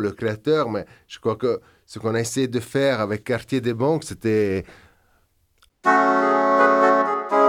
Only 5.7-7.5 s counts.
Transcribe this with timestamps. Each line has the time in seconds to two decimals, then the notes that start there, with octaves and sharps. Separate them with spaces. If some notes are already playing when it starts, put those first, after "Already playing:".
5.85 F#3 A3 C#4 F#4
6.21 G#4
6.58 G#4 B4
6.82 F#4 A4
7.06 G#4
7.31 G#3 C#4 E4 G#4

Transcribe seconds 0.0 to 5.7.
le créateur, mais je crois que ce qu'on a essayé de faire avec Quartier des Banques, c'était,